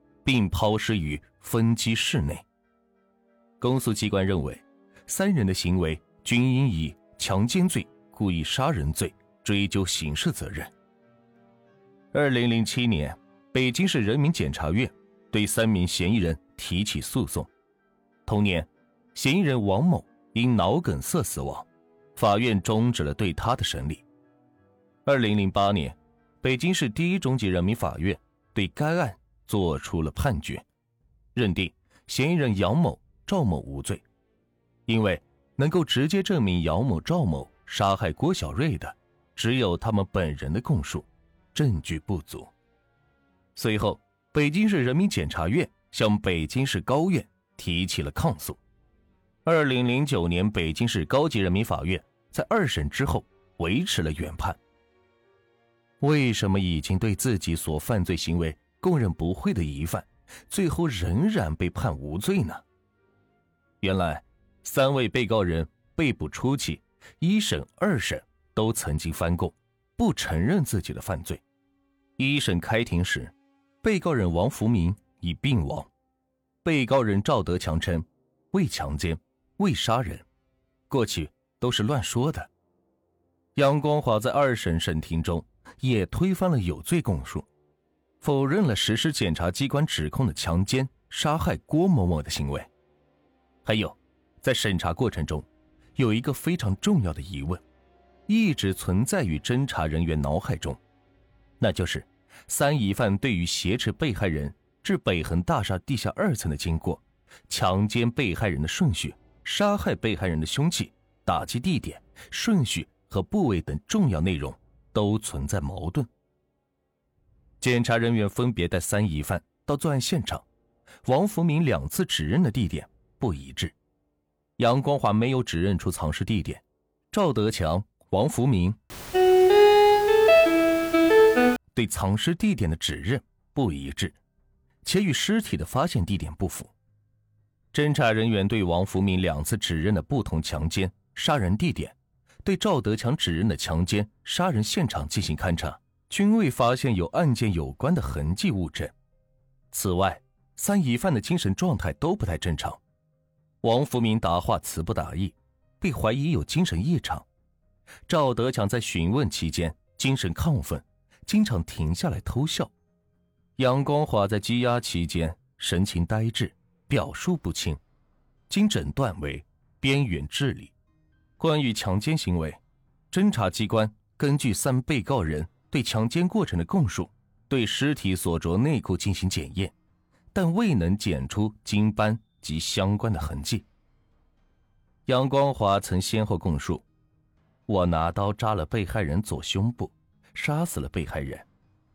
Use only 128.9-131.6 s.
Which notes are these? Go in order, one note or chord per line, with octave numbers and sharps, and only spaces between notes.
F#4
G#4
A4
E5
E4
E4
A4
B3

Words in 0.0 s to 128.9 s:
并抛尸于分机室内。公诉机关认为。三人的行为均应以强奸罪、故意杀人罪追究刑事责任。二零零七年，北京市人民检察院对三名嫌疑人提起诉讼。同年，嫌疑人王某因脑梗塞死亡，法院终止了对他的审理。二零零八年，北京市第一中级人民法院对该案作出了判决，认定嫌疑人杨某、赵某无罪。因为能够直接证明姚某、赵某杀害郭小瑞的，只有他们本人的供述，证据不足。随后，北京市人民检察院向北京市高院提起了抗诉。二零零九年，北京市高级人民法院在二审之后维持了原判。为什么已经对自己所犯罪行为供认不讳的疑犯，最后仍然被判无罪呢？原来。三位被告人被捕初期，一审、二审都曾经翻供，不承认自己的犯罪。一审开庭时，被告人王福明已病亡，被告人赵德强称未强奸、未杀人，过去都是乱说的。杨光华在二审审庭中也推翻了有罪供述，否认了实施检察机关指控的强奸、杀害郭某某的行为，还有。在审查过程中，有一个非常重要的疑问，一直存在于侦查人员脑海中，那就是三疑犯对于挟持被害人至北恒大厦地下二层的经过、强奸被害人的顺序、杀害被害人的凶器、打击地点、顺序和部位等重要内容都存在矛盾。检查人员分别带三疑犯到作案现场，王福明两次指认的地点不一致。杨光华没有指认出藏尸地点，赵德强、王福明